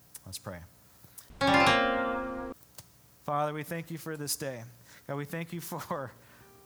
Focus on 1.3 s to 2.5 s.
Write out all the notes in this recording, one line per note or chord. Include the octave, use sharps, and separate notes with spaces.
C#4
G3
F4
C4
A#3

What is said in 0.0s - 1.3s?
Let's pray.